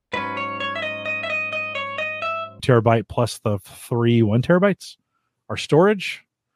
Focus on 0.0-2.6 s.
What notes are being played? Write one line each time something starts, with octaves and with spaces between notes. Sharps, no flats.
G#2 F#3 C#4 B4
C#5
C#5
E5
D#5
D#5
E5
D#5
D#5
C#5
D#5
E5